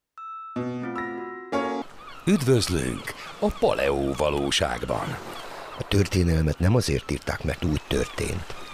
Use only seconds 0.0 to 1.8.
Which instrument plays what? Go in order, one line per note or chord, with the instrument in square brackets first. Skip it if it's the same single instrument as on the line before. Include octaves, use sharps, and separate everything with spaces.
[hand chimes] E6
[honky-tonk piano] B2 [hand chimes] D#5
[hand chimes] A3 C4 F4
[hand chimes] B5 [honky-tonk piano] E6 A#6
[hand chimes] F#4
[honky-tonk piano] A#3 C#4 C#5 [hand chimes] F#4 A4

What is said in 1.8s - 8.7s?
Üdvözlünk a paleó valóságban. A történelmet nem azért írták, mert úgy történt,